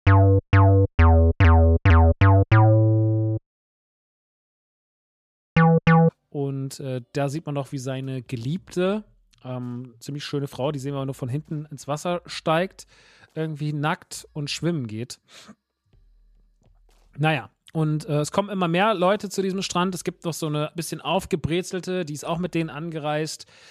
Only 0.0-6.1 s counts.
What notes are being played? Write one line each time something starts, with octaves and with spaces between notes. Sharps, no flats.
G2
G2
E2
G2
E2
G2
E2
G2
A2
E3
E3